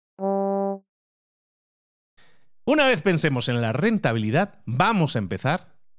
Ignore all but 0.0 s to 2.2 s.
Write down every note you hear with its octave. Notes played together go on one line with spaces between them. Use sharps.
G3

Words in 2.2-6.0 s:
Una vez pensemos en la rentabilidad, vamos a empezar